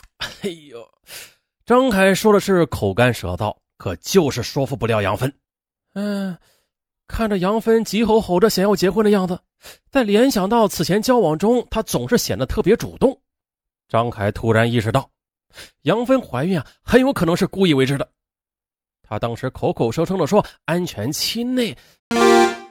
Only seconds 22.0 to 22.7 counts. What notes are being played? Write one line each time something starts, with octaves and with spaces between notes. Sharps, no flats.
A#3 F4 G4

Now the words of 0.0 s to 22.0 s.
哎呦，张凯说的是口干舌燥，可就是说服不了杨芬。嗯，看着杨芬急吼吼着想要结婚的样子，再联想到此前交往中她总是显得特别主动，张凯突然意识到，杨芬怀孕啊，很有可能是故意为之的。他当时口口声声的说安全期内，